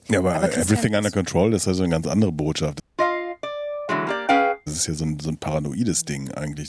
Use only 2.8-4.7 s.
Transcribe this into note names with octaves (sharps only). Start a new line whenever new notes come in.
F4 D#5 F5
D5
D3 E3 F#3 G#3
A#3 G4 D5
C#4 G#4 B4 F5 G5